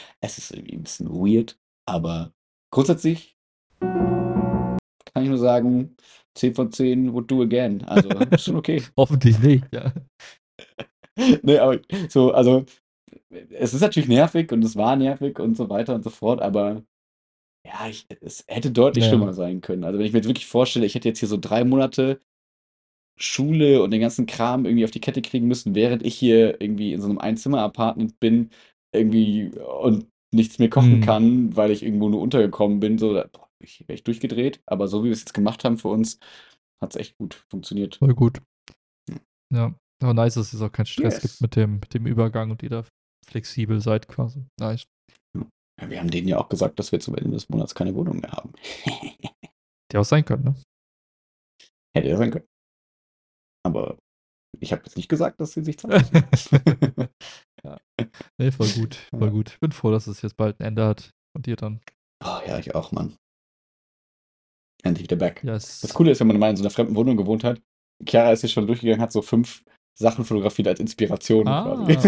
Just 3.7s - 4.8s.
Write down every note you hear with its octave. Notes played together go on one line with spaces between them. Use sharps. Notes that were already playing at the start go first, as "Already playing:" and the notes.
F#3 F#4
B1 F4
F#4
F#3
B1
B1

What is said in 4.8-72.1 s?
kann ich nur sagen, 10 von 10 would do again. Also, ist schon okay. Hoffentlich nicht, ja. nee, aber so, also, es ist natürlich nervig und es war nervig und so weiter und so fort, aber ja, ich, es hätte deutlich ja. schlimmer sein können. Also, wenn ich mir jetzt wirklich vorstelle, ich hätte jetzt hier so drei Monate Schule und den ganzen Kram irgendwie auf die Kette kriegen müssen, während ich hier irgendwie in so einem Einzimmer-Apartment bin, irgendwie und nichts mehr kochen mhm. kann, weil ich irgendwo nur untergekommen bin, so, ich wäre ich durchgedreht. Aber so wie wir es jetzt gemacht haben für uns, hat es echt gut funktioniert. Voll gut. Ja. ja. Aber nice, dass es auch keinen Stress yes. gibt mit dem, mit dem Übergang und ihr da flexibel seid quasi. Nice. Ja, wir haben denen ja auch gesagt, dass wir zum Ende des Monats keine Wohnung mehr haben. Hätte auch sein können, ne? Hätte ja sein können. Aber ich habe jetzt nicht gesagt, dass sie sich zahlen. ja. Nee, voll gut, voll gut. Ich bin froh, dass es jetzt bald ein Ende hat. Und dir dann. Oh, ja, ich auch, Mann. Endlich wieder back. Yes. Das Coole ist, wenn man mal in so einer fremden Wohnung gewohnt hat, Chiara ist hier schon durchgegangen, hat so fünf Sachen fotografiert als Inspiration ah, quasi.